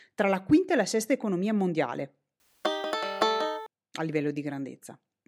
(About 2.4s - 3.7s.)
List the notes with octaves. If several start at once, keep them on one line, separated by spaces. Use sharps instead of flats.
D#4 G4
D#4
A4
G3
A3 A4
D#4